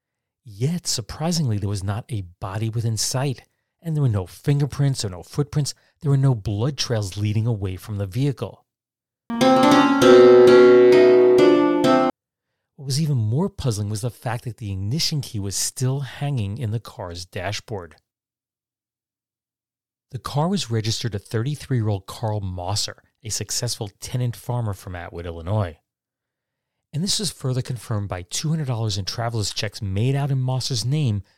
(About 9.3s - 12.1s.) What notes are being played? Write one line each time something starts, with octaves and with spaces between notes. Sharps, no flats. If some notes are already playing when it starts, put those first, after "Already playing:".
Already playing: A#3
C4
A#3
D4
C#4
B2 C4
B2 C#4
A3 D#4
F3 D4
A3 C4